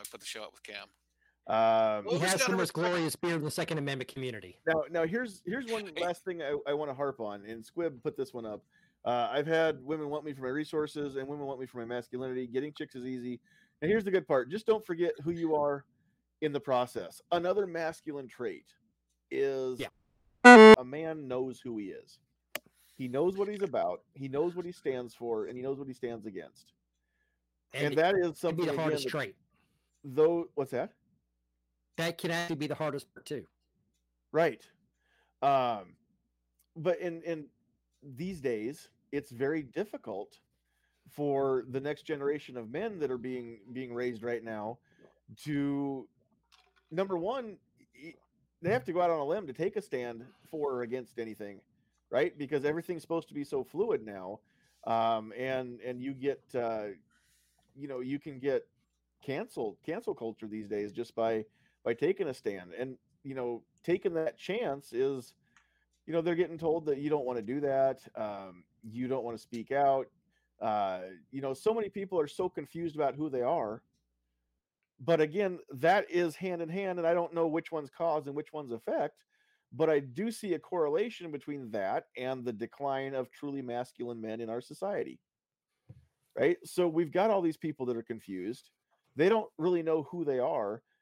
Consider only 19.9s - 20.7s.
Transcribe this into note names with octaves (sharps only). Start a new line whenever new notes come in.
B3
A3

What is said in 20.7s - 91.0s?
a man knows who he is. He knows what he's about. He knows what he stands for, and he knows what he stands against. And, and that is something. The hardest again, trait. Though, what's that? That can actually be the hardest part too. Right. Um, but in in these days, it's very difficult for the next generation of men that are being being raised right now to number one they have to go out on a limb to take a stand for or against anything right? Because everything's supposed to be so fluid now, um, and and you get uh, you know you can get canceled cancel culture these days just by by taking a stand, and you know taking that chance is you know they're getting told that you don't want to do that, um, you don't want to speak out. Uh, you know, so many people are so confused about who they are, but again, that is hand in hand, and I don't know which one's cause and which one's effect. But I do see a correlation between that and the decline of truly masculine men in our society. Right. So we've got all these people that are confused. They don't really know who they are.